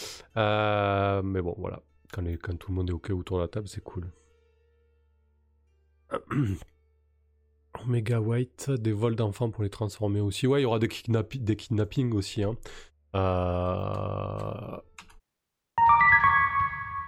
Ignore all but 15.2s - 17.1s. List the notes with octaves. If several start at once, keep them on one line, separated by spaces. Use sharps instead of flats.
A#5
D6
B6
G#6
C#6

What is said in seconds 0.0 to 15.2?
Euh, mais bon, voilà. Quand, tout le monde est OK autour de la table, c'est cool. Omega White, des vols d'enfants pour les transformer aussi. Ouais, il y aura des, kidnappings aussi. Hein. Euh,